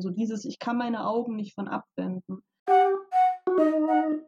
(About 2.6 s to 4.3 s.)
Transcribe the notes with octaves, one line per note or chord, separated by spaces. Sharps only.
G4 F#5
F#5
F#4
D#4 D#5
F#5